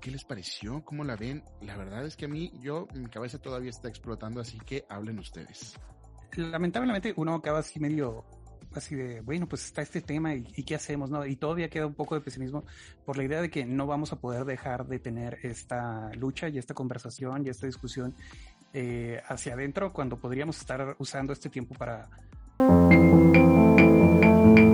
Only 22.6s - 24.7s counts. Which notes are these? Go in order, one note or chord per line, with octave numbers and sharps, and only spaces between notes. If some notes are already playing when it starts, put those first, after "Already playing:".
Already playing: C4
F2
E3 C7
E3
C4 D7
A3
E3 D7
F2
A3 D7
A2
D7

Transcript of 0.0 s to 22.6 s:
¿Qué les pareció? ¿Cómo la ven? La verdad es que a mí, yo, mi cabeza todavía está explotando, así que hablen ustedes. Lamentablemente uno acaba así medio así de, bueno, pues está este tema y, qué hacemos, ¿no? Y todavía queda un poco de pesimismo por la idea de que no vamos a poder dejar de tener esta lucha y esta conversación y esta discusión eh, hacia adentro cuando podríamos estar usando este tiempo para,